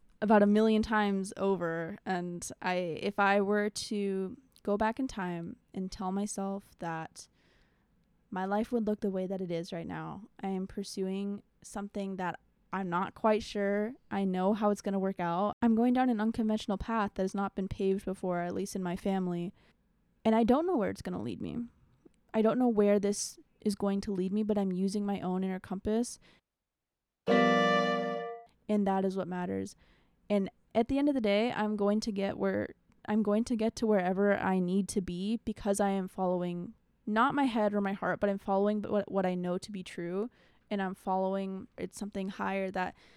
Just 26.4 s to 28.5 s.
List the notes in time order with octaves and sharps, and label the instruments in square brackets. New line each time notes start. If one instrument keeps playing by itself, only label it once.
[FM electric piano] F3 G3 B3 [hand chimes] A#4 F5 B6 [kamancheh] D5